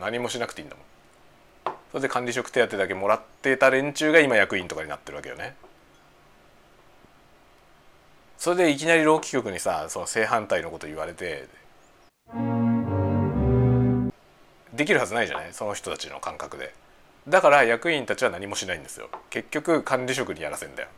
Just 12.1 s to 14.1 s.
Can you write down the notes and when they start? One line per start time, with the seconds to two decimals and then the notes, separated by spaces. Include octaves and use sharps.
12.30 A#2 A#3 C#4
12.82 G2 D3 A#3 C#4
13.34 C#2 B2 G3 B3